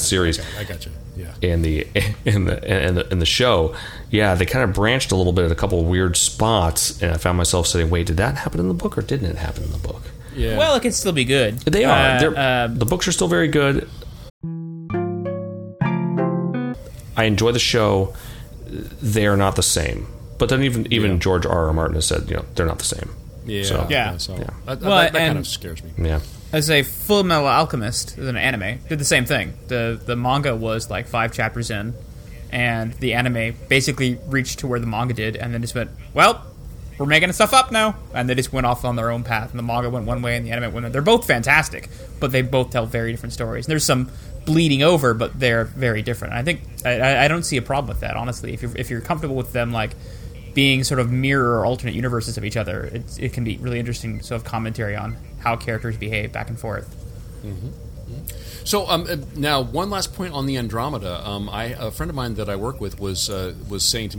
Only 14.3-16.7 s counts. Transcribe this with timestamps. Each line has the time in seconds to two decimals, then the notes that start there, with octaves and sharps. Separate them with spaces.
14.43 E3
14.90 G#2 F3 F4 D6
15.25 C#5
15.81 C#3 E3 F3 A3 G#5 A#5 D6
16.17 E4 G4 C5
16.54 B3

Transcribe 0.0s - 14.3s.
series, I got you. Yeah. and the and the and the, and the show. Yeah, they kind of branched a little bit at a couple of weird spots, and I found myself saying, "Wait, did that happen in the book, or didn't it happen in the book?" Yeah. Well, it can still be good. They are. Uh, uh, the books are still very good.